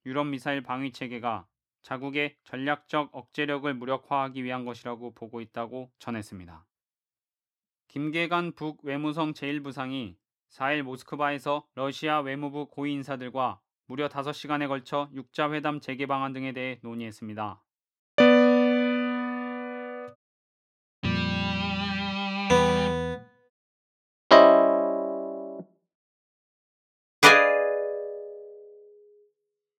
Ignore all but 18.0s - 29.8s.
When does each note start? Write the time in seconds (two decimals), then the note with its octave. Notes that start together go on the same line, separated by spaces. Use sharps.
18.18 B3 D5
21.04 F2 A#2 G3
22.50 E2 B3
24.31 G3 C#4 E4 C5 D#5
27.23 G#4 B4 D5 D#5 F5 G#5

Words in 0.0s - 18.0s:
유럽 미사일 방위 체계가 자국의 전략적 억제력을 무력화하기 위한 것이라고 보고 있다고 전했습니다. 김계관 북 외무성 제1부상이 4일 모스크바에서 러시아 외무부 고위 인사들과 무려 5시간에 걸쳐 육자회담 재개 방안 등에 대해 논의했습니다.